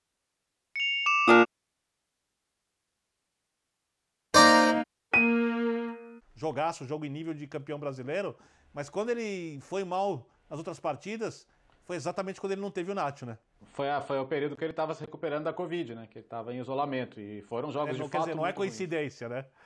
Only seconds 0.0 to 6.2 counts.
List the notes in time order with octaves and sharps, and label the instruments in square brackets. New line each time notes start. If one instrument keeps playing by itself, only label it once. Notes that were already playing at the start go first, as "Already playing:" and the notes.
[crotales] C#7 F7
D6 E7
[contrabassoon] A#2 [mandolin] A#3 D4 D#6
[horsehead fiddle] A#3 D#4 [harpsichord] C5 D5 A#5
[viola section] A#3 [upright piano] D#7